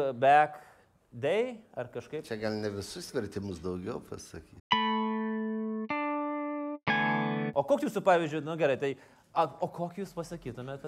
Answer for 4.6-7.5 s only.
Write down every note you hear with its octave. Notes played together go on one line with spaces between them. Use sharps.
A3 B5
D4
D3 E3 A3 B3 G#5